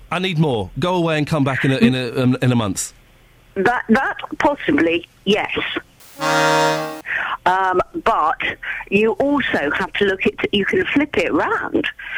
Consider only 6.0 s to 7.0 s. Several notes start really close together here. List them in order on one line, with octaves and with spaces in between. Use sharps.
C#4 D#3 A#3